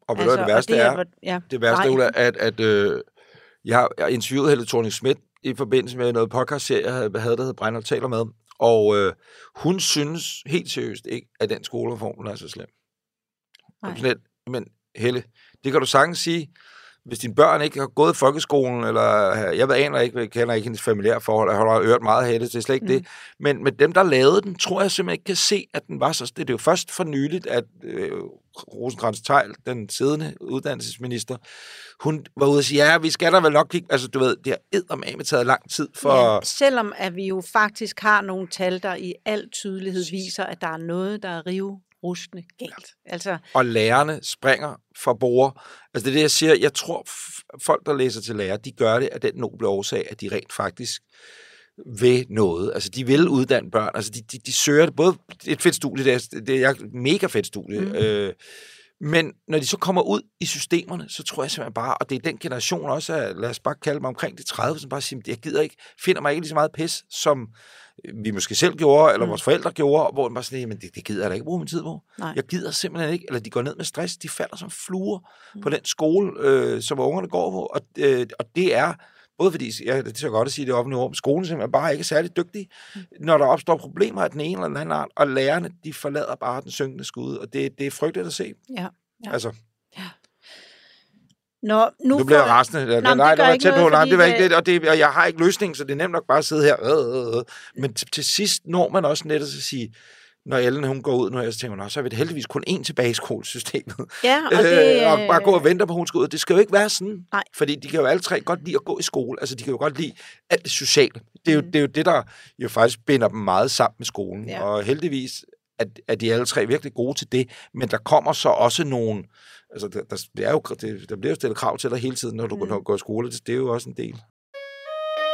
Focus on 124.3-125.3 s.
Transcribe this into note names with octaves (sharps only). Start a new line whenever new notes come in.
C#5
D#5
D#5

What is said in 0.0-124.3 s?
Og hvad det værste og er? hvor- ja, Det værste. Ulla, at, at øh, jeg har interviewet Helle thorning Schmidt i forbindelse med noget podcast-serie, jeg havde, havde, der hed Breinholt taler med, og øh, hun synes helt seriøst ikke, at den skolereform er så slem. Nej. Men Helle, det kan du sagtens sige, hvis dine børn ikke har gået i folkeskolen, eller jeg ved aner ikke, jeg kender ikke hendes familiære forhold, jeg har hørt meget af Helle, det er slet ikke mm. det, men, men dem, der lavede den, tror jeg simpelthen ikke kan se, at den var så... Det er jo først for nyligt, at øh, rosenkrantz teil den siddende uddannelsesminister, hun var ude og sige, ja, vi skal da vel nok kigge... Altså, du ved, det har eddermame taget lang tid for... Ja, selvom at vi jo faktisk har nogle tal, der i al tydelighed viser, at der er noget, der er rive rustende galt. Altså, og lærerne springer fra bord. Altså det er det, jeg siger. Jeg tror, folk, der læser til lærer, de gør det af den noble årsag, at de rent faktisk vil noget. Altså, de vil uddanne børn. Altså, de, de, de søger det. Både et fedt studie, det er, det er et mega fedt studie. Mm. Øh, men når de så kommer ud i systemerne, så tror jeg simpelthen bare, og det er den generation også, af, lad os bare kalde mig omkring de 30, som bare siger, jeg gider ikke, finder mig ikke lige så meget pis, som vi måske selv gjorde, eller mm. vores forældre gjorde, hvor man bare sådan, men det, det gider jeg da ikke bruge min tid på. Nej. Jeg gider simpelthen ikke, eller de går ned med stress, de falder som fluer mm. på den skole, øh, som ungerne går på, og, øh, og det er, både fordi, ja, det er så godt at sige det offentlige men skolen simpelthen bare ikke er særlig dygtig, mm. når der opstår problemer af den ene eller den anden art, og lærerne, de forlader bare den synkende skud, og det, det er frygteligt at se. ja. Ja. Altså, Nå, nu, nu bliver jeg rasende. Nå, nej, det nej, det var tæt på. noget, Nej, det var ikke det- og, det, og jeg har ikke løsning, så det er nemt nok bare at sidde her. Øh, øh, øh. Men til, til sidst når man også netop at sige, når Ellen hun går ud nu, her, så tænker man, "Nå, så er vi det heldigvis kun én tilbage i skolesystemet. Ja, og det, øh, og bare gå og vente på, at hun skal ud. Det skal jo ikke være sådan. Nej. Fordi de kan jo alle tre godt lide at gå i skole. Altså, de kan jo godt lide alt det sociale. Det er jo, det, er jo det, der jo faktisk binder dem meget sammen med skolen. Ja. Og heldigvis er, er de alle tre virkelig gode til det. Men der kommer så også nogle... Altså, der, der, det er jo, det, der bliver jo stillet krav til dig hele tiden, når du Mm. går, går i skole. Det, det er jo også en del